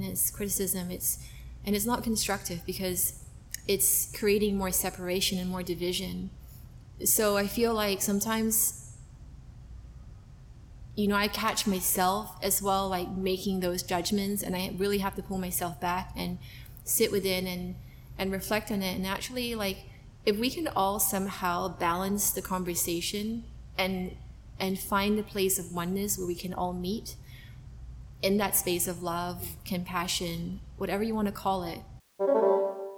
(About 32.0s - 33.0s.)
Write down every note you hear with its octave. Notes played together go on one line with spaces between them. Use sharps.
G3
C#4
A3
G3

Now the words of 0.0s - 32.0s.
It's criticism. It's and it's not constructive because it's creating more separation and more division. So I feel like sometimes, you know, I catch myself as well, like making those judgments, and I really have to pull myself back and sit within and and reflect on it. And actually, like, if we can all somehow balance the conversation and and find a place of oneness where we can all meet in that space of love, compassion, whatever you want to call it.